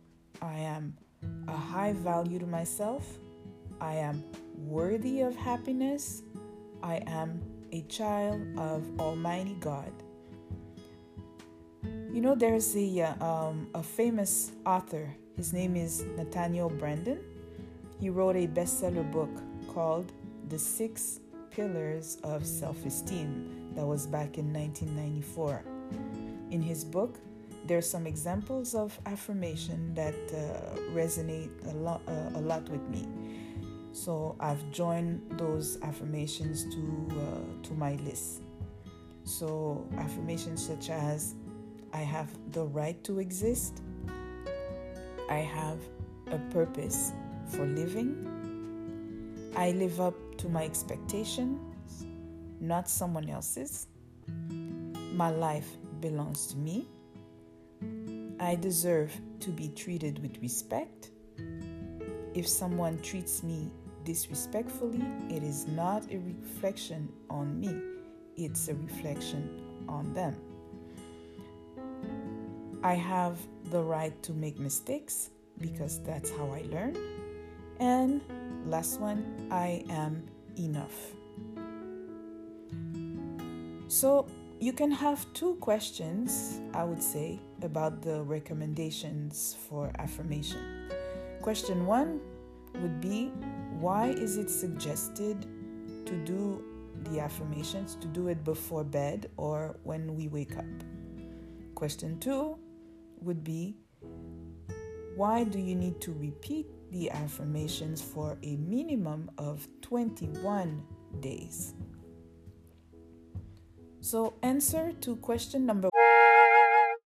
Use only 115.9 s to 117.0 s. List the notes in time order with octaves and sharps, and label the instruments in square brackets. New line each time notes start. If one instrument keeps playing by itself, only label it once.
[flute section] A#4 F5 G#5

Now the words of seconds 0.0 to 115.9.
I am a high value to myself. I am worthy of happiness. I am a child of Almighty God. You know, there's a, uh, um, a famous author. His name is Nathaniel Branden. He wrote a bestseller book called The Six Pillars of Self Esteem that was back in 1994. In his book, there are some examples of affirmation that uh, resonate a lot, uh, a lot with me. So I've joined those affirmations to uh, to my list. So affirmations such as I have the right to exist. I have a purpose for living. I live up to my expectations, not someone else's. My life belongs to me. I deserve to be treated with respect. If someone treats me disrespectfully, it is not a reflection on me, it's a reflection on them. I have the right to make mistakes because that's how I learn. And last one, I am enough. So you can have two questions, I would say, about the recommendations for affirmation. Question one would be why is it suggested to do the affirmations, to do it before bed or when we wake up? Question two would be why do you need to repeat the affirmations for a minimum of 21 days? So, answer to question number